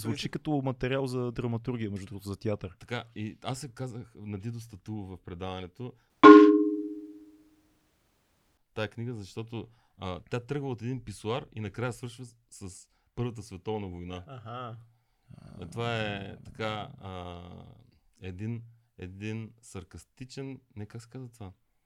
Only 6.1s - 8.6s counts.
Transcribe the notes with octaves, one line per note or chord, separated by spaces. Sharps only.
D4 D#4 G#4